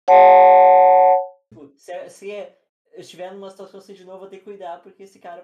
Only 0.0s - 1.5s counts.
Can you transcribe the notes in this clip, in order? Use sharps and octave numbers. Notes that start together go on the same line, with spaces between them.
C#5 F#5 A5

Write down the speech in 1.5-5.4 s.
tipo, se, se é- eu estiver numa situação assim de novo, eu vou ter que cuidar, porque esse cara